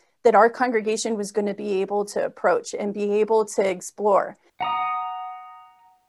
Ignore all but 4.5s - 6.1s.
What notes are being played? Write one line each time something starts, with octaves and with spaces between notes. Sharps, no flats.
F#5 A#5 D#6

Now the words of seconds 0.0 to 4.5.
that our congregation was going to be able to approach and be able to explore?